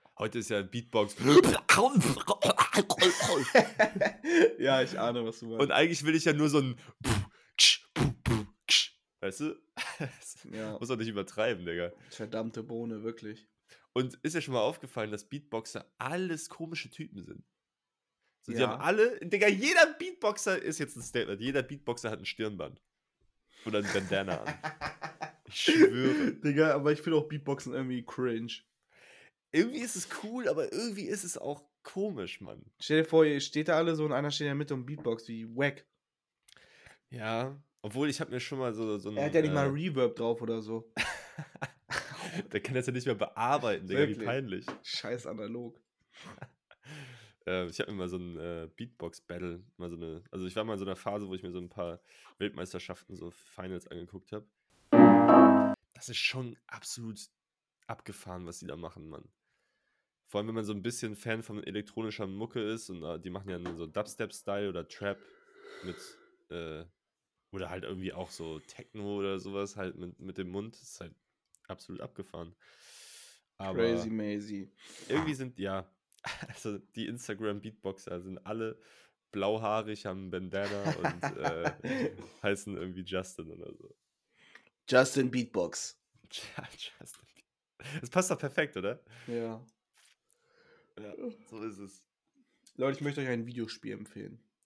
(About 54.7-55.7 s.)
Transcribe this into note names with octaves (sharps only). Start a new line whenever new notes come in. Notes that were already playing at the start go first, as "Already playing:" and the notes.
G2 A#2 D4
G#2 C4 D#4 E4 C#6 E6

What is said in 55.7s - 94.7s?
Das ist schon absolut abgefahren, was die da machen, Mann. Vor allem, wenn man so ein bisschen Fan von elektronischer Mucke ist und äh, die machen ja so Dubstep-Style oder Trap mit, äh, oder halt irgendwie auch so Techno oder sowas halt mit, mit dem Mund. Das ist halt absolut abgefahren. Aber Crazy Maisie. irgendwie sind, ja, also die Instagram-Beatboxer sind alle blauhaarig, haben Bandana und äh, heißen irgendwie Justin oder so. Justin Beatbox. Ja, Justin. Das passt doch perfekt, oder? Ja. Ja, so ist es. Leute, ich möchte euch ein Videospiel empfehlen.